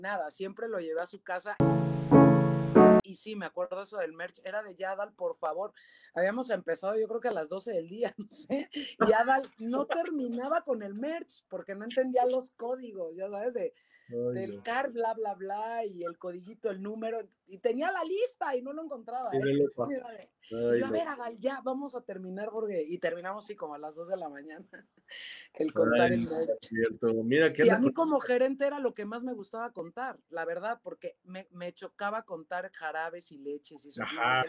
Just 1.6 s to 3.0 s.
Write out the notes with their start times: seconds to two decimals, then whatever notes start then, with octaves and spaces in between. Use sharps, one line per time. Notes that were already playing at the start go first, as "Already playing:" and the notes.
Already playing: C#3 E3 A3 C#4
2.11 C#3 E3 A3 C#4
2.75 F#3 A3 D#4 F#4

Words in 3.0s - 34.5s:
y sí, me acuerdo eso del merch, era de ya, Adal, por favor, habíamos empezado yo creo que a las 12 del día, no sé, y Adal no terminaba con el merch, porque no entendía los códigos, ya sabes, de Ay, del car, bla, bla, bla, y el codiguito, el número, y tenía la lista y no lo encontraba. ¿eh? Y Ay, yo, a ver, Adal, ya, vamos a terminar, porque, y terminamos, sí, como a las 2 de la mañana, el contar el no, merch. es cierto. Mira, ¿qué Y a mí como gerente era lo que más me gustaba contar, la verdad, porque me, me chocaba contar jarabes y leches y eso